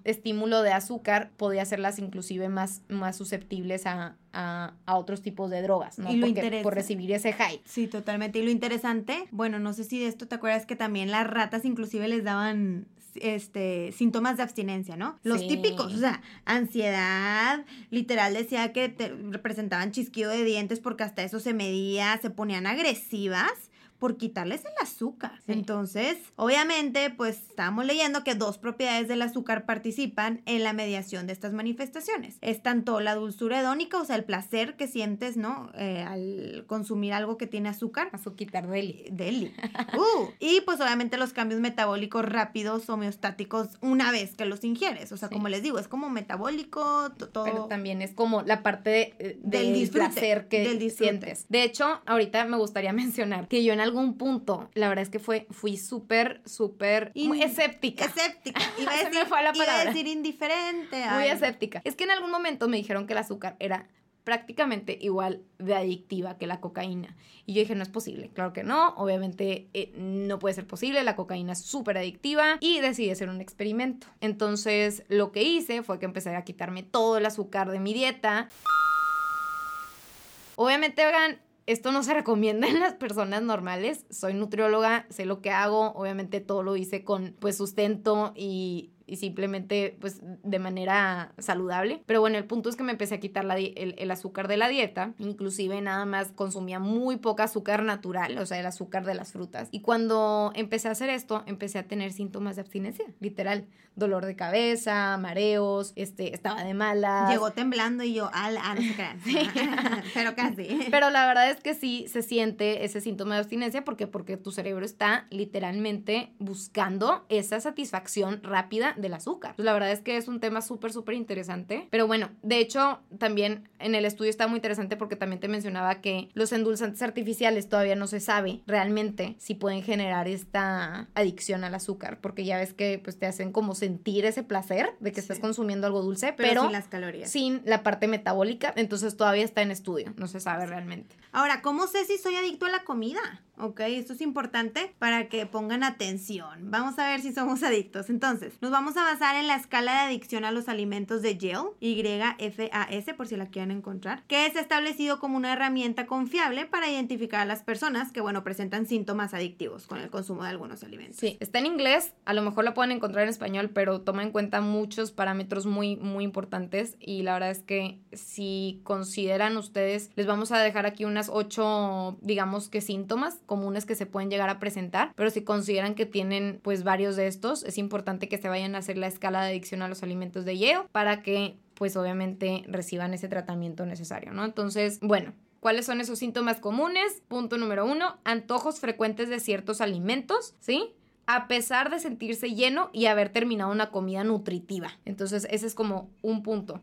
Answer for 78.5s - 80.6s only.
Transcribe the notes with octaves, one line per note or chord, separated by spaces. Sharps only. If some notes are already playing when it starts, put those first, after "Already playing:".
D#6 F6